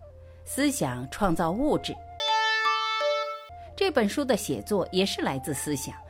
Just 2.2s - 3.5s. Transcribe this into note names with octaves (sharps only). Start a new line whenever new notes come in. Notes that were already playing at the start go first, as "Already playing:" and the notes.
Already playing: A4 D5
A5
D6
D5